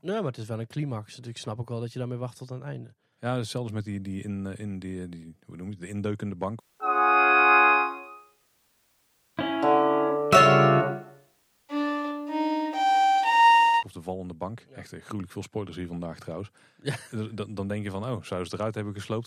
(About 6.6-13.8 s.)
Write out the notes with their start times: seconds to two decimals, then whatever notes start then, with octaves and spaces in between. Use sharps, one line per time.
6.83 C#4 F4 G#4 F#5 C6 D#6
9.39 C#4 E4
9.62 D3
10.32 C#3 G3 F4 F#4 C#5 E5
11.71 D4
12.29 D#4
12.75 G5
13.25 A#5